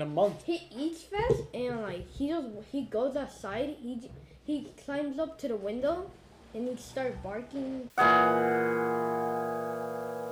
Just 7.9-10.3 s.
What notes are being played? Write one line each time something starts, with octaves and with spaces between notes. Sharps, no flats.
A#2 E3 G#4 F#5